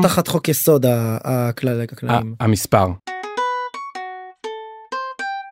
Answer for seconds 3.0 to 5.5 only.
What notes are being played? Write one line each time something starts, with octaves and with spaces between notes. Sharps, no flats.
F#4
G#4
B4
C#6
F#4
A4
C5
G5